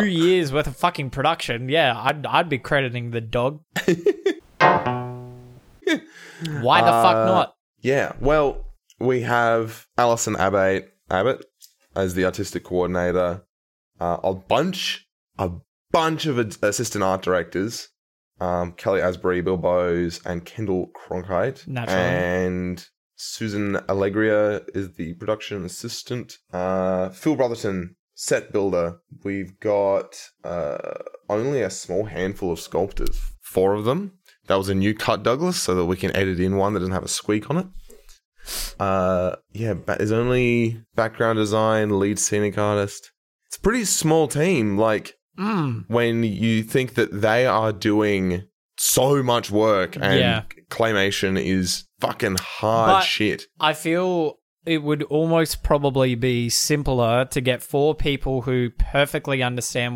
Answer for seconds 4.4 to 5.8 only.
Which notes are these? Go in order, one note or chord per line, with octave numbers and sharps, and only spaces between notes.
D3 D#3 F3 F#3 D#4 C5
B2